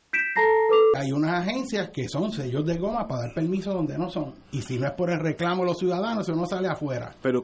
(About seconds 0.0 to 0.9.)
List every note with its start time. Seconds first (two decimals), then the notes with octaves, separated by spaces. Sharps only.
0.13 G6 B6 D7 E7
0.36 A4 A5 A#5 A#6 C7
0.69 A4 B4 D6 F7